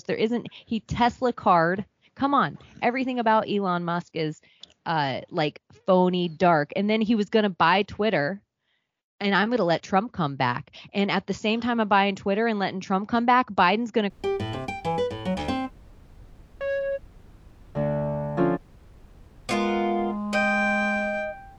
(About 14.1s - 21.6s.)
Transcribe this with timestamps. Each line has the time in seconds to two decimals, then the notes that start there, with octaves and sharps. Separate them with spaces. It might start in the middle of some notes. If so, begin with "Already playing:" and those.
14.24 G4
14.40 A2
14.53 C3
14.68 G5
14.85 E3
14.98 B4
15.11 A2
15.25 F#3
15.37 D2
15.48 C4
16.61 C#5
17.75 D2 D3
18.37 F3 C#4 D4 F4 A4
19.49 G#3 B3 F4 A#4
20.33 D#5 G5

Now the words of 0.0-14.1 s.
There isn't he Tesla card. Come on. Everything about Elon Musk is uh like phony dark. And then he was going to buy Twitter and I'm going to let Trump come back. And at the same time I'm buying Twitter and letting Trump come back, Biden's going